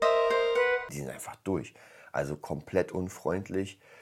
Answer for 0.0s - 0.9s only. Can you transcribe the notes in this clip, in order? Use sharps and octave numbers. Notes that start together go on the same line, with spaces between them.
A#4 C5 D#5 E5
C5
B4 F#5